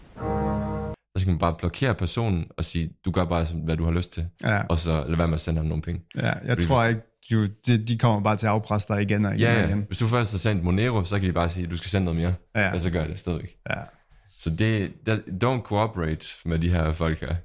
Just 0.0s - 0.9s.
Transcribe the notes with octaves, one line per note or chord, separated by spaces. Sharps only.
C#2 G#2 D#3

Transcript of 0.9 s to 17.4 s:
så skal man bare blokere personen og sige, du gør bare, som- hvad du har lyst til. Ja. Og så lad være med at sende ham nogle penge. Ja, jeg Fordi tror ikke, de, de, de kommer bare til at afpresse dig igen og igen Ja, og igen. Hvis du først har sendt Monero, så kan de bare sige, du skal sende noget mere. Ja. Og så gør det stadigvæk. Ja, Så det, der, don't cooperate med de her folk her.